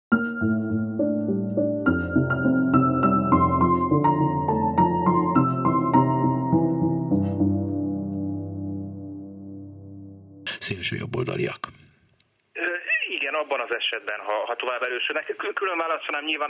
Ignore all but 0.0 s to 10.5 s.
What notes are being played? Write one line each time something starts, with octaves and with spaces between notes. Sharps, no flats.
A#3 F6
A2
A2
D4
G3
D4
F2 F6
C3
F6
C4
C3 E6
G3 E6
F2 C6
F3 C6
D3
A#5
D3
A3 A5
F3 A#5
F3 C6
C3 E6
E3 C6
C3 A#5
C3
E3
E3
G2
G2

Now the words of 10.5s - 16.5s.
szélső jobboldaliak igen, abban az esetben, ha, ha tovább erősödnek. Külön válaszolnám nyilván